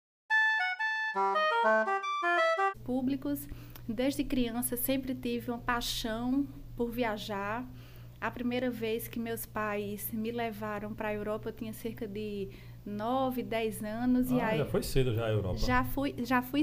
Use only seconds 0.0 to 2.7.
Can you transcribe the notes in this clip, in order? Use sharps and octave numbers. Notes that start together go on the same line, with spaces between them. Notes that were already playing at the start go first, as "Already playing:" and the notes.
A5
F#5
A5
G3
D#5
A#4
A3
G4
D6
F4
E5
G4